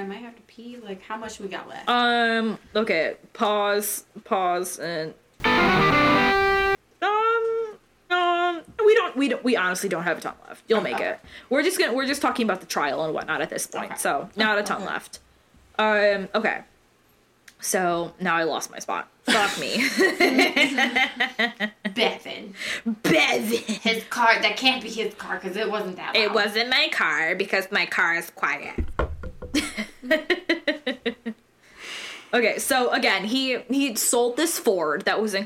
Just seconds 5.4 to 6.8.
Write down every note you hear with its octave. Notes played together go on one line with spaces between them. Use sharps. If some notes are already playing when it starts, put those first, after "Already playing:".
B3 A4
G3 F4
F#4
D#3 G4
C3 D4
B3
G4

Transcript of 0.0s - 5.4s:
might have to pee. Like, how much we got left? um okay pause pause and